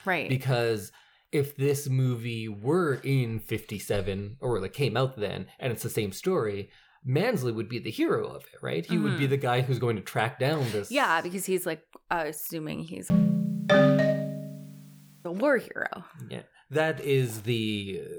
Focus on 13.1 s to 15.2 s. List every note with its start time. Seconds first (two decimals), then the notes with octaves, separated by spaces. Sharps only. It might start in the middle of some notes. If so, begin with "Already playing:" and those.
Already playing: D3 F3 G#3
13.70 D3 G3 C4 D5
13.99 D#5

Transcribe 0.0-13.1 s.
Right. because if this movie were in 57 or like came out then and it's the same story mansley would be the hero of it right he would be Mhm. the guy who's going to track down this yeah, because he's like uh, assuming he's